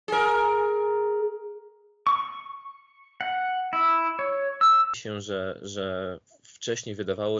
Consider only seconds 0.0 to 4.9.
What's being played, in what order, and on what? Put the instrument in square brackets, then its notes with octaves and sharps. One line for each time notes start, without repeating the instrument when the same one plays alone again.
[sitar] G#4 A#4
[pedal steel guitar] C#6
F#5
E4
C#5
E6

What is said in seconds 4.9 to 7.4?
się, że, że wcześniej wydawało